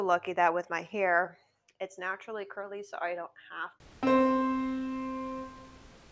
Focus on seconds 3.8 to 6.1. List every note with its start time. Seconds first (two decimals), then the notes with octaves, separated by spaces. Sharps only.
4.03 C4 C5